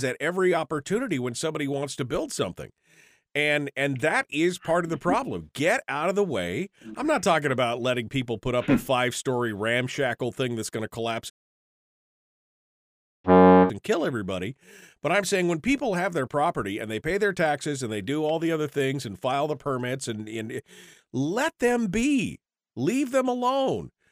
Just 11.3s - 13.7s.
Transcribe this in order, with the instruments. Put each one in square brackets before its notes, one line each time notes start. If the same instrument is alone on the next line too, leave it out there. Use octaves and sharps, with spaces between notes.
[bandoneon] F#2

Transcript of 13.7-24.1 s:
and kill everybody but i'm saying when people have their property and they pay their taxes and they do all the other things and file the permits and, and let them be leave them alone